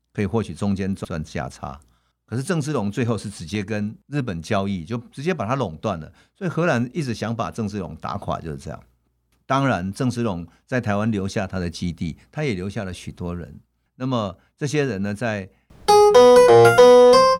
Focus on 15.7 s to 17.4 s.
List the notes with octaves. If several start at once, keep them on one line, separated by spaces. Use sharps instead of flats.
G#4
B3
B4
A#2
F5
B3
C5